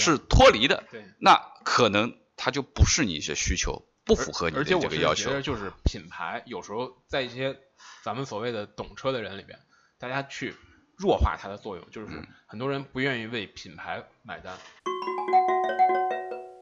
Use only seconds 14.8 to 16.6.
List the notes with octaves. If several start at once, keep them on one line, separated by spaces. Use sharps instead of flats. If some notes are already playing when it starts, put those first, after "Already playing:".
F#4 C#6
F#4 B5
G#5
F#4 F#5
F#4 E5
E5
C#5
F#5
F#4
C#5
B4 E5
B4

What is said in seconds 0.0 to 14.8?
是脱离的，对，那可能它就不是你的需求，不符合你的而且我是这个要求觉得，。就是品牌有时候在一些咱们所谓的懂车的人里边，大家去弱化它的作用，就是嗯很多人不愿意为品牌买单，